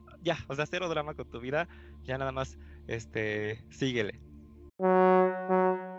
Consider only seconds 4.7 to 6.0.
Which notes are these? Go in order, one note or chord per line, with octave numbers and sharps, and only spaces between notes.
F#3
F#3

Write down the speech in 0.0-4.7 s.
ya, o sea, cero drama con tu vida, ya nada más, este, síguele.